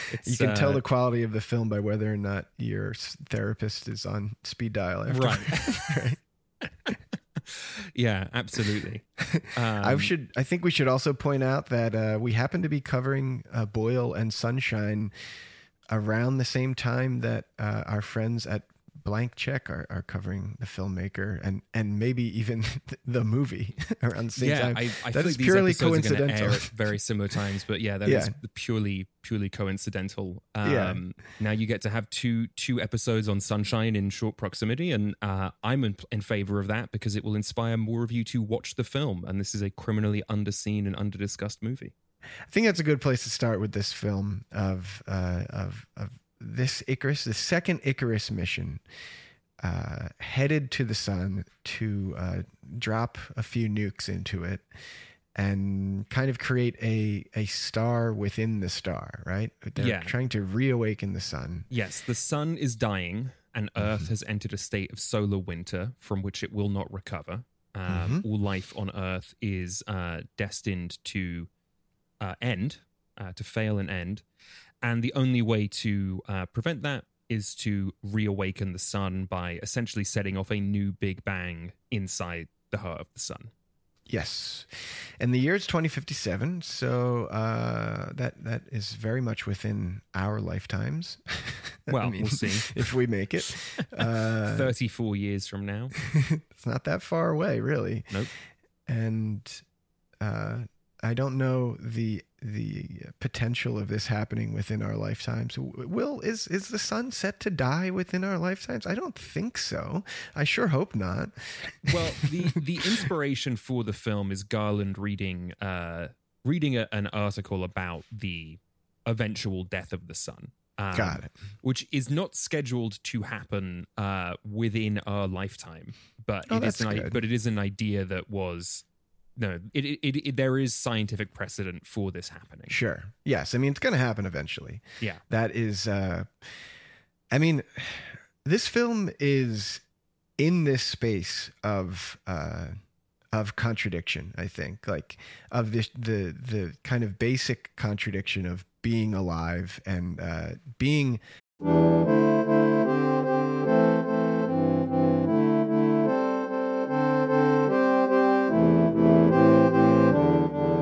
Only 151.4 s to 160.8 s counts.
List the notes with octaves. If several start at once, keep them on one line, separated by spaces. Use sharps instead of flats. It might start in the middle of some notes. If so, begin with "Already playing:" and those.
E2 E3 G3 D4
D3 A3 E4 C5
D3 A3 E4 C5
D3 C4 G4 C5
D3 C4 G4 C5
E3 A3 C4 A4 C5
E3 A3 C4 A4 C5
G2 E3 C4
G2 E3 C4
D3 A3 E4
D3 A3 E4
G3 C4 A4 C5
G3 C4 A4 C5
D3 C4 A4 C5
D3 C4 A4 C5
G3 C4 G4 C5
G3 C4 G4 C5
E2 C3 E3 A3 E4
E2 C3 E3 A3 E4
A2 E3 C4 G4 C5
A2 E3 C4 G4 C5
E2 D3 G3 D4
E2 D3 G3 D4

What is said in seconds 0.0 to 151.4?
You can uh, tell the quality of the film by whether or not your therapist is on speed dial. After. Right. Yeah, absolutely. I Um, should. I think we should also point out that uh, we happen to be covering uh, Boyle and Sunshine around the same time that uh, our friends at Blank Check are, are covering the filmmaker and and maybe even the movie around the same yeah, time. I, I that feel is like these purely episodes are gonna coincidental. very similar times, but yeah, that is Yeah. purely purely coincidental. Um, Yeah. Now you get to have two two episodes on Sunshine in short proximity, and uh, I'm in, in favor of that because it will inspire more of you to watch the film. And this is a criminally underseen and underdiscussed movie. I think that's a good place to start with this film of uh, of of this Icarus, the second Icarus mission, uh, headed to the sun to uh, drop a few nukes into it and kind of create a a star within the star. Right? They're Yeah. trying to reawaken the sun. Yes, the sun is dying, and Earth has entered a state of solar winter from which it will not recover. Um, All life on Earth is uh, destined to uh, end, uh, to fail and end. And the only way to uh, prevent that is to reawaken the sun by essentially setting off a new Big Bang inside the heart of the sun. Yes, and the year is 2057, so uh, that that is very much within our lifetimes. I Well, mean, we'll see. if we make it. Uh, 34 years from now. it's not that far away, really. Nope. And uh, I don't know the the potential of this happening within our lifetimes. Will is is the sun set to die within our lifetimes? I don't think so. I sure hope not. Well, the the inspiration for the film is Garland reading uh reading a, an article about the eventual death of the sun. Um, Got it. Which is not scheduled to happen uh, within our lifetime, but Oh, it is an good. but it is an idea that was no. It, it, it, there is scientific precedent for this happening. Sure. Yes. I mean, it's going to happen eventually. Yeah. That is, uh, I mean, this film is in this space of, uh, of contradiction, I think, like of this, the, the kind of basic contradiction of being alive and, uh, being